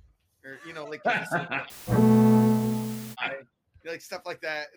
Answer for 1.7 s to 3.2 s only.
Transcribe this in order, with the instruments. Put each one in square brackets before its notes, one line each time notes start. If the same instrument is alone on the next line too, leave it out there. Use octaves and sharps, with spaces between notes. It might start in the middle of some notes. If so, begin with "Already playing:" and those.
[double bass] B2 A3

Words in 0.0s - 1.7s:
or you know, like